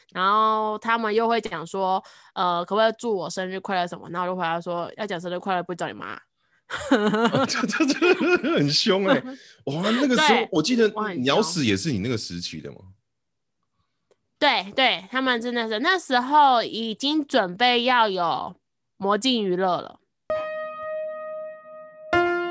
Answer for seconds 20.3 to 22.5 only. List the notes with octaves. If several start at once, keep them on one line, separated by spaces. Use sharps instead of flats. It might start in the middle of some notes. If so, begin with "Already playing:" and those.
Already playing: D#5
F4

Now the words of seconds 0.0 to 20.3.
然后他们又会讲说，呃，可不可以祝我生日快乐什么？然后我就回答说，要讲生日快乐不会叫你妈。这这这很凶哎、欸！哇，那个时候我记得鸟屎也是你那个时期的吗？对对，他们真的是那时候已经准备要有魔镜娱乐了。